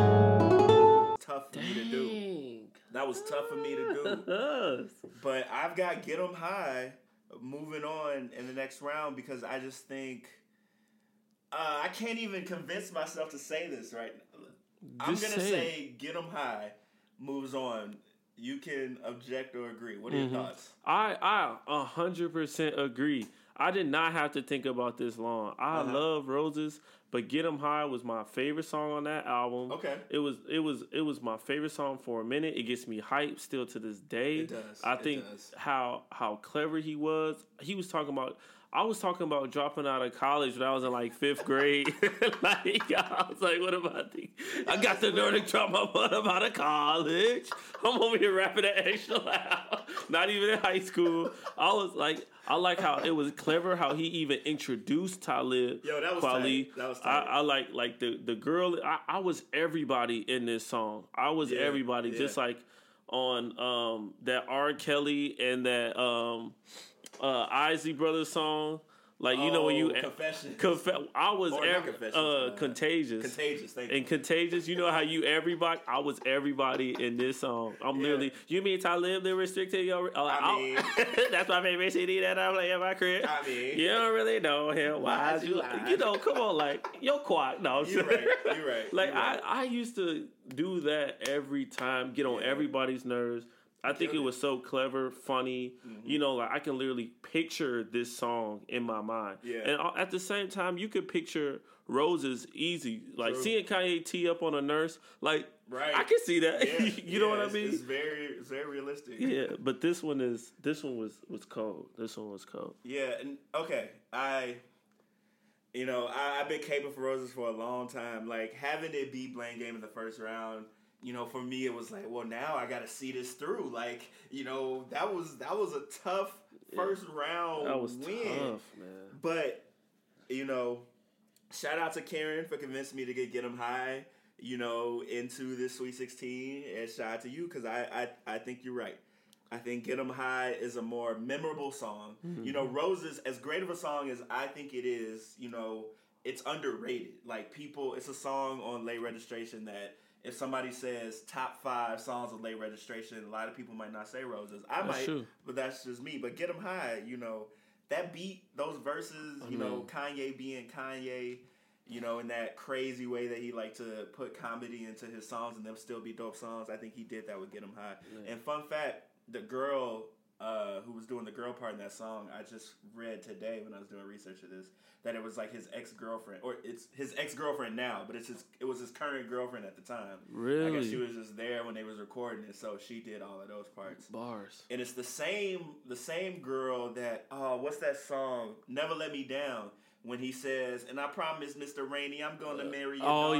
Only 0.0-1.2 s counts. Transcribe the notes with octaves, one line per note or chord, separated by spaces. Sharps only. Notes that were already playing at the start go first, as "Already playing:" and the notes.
Already playing: G#2 F#3 A3 G#4
E4
F#4
G#4
A4